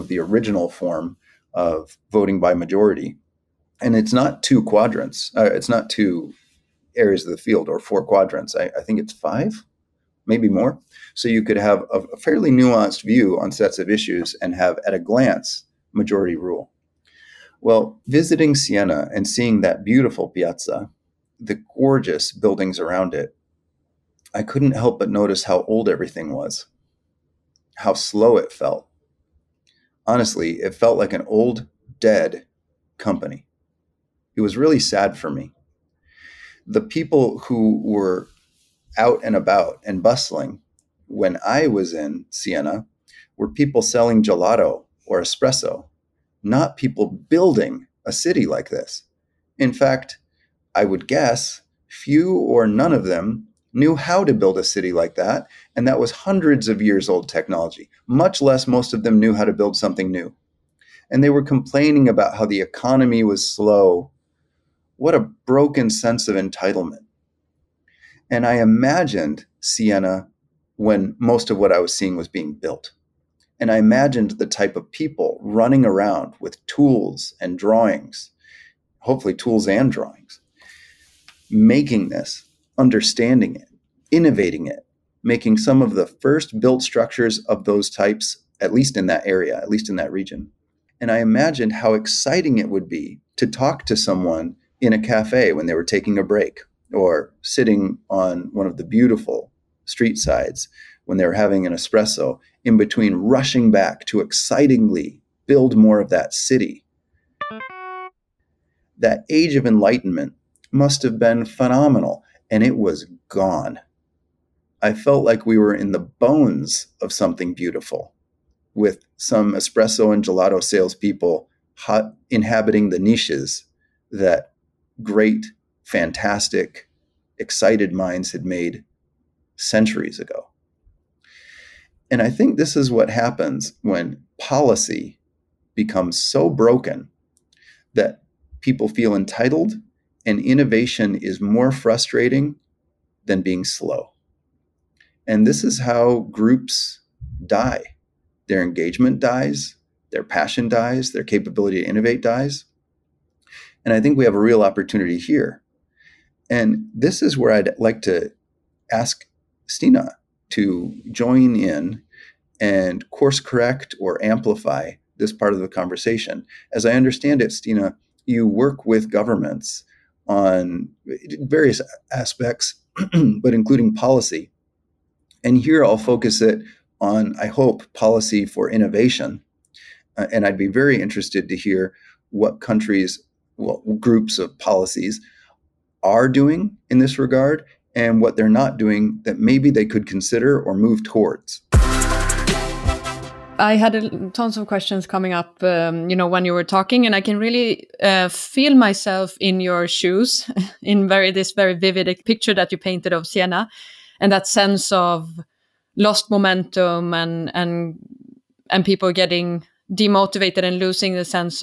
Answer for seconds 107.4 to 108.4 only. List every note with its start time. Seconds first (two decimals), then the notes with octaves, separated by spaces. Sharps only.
107.41 D5
107.51 A3
107.60 C5
107.70 F#4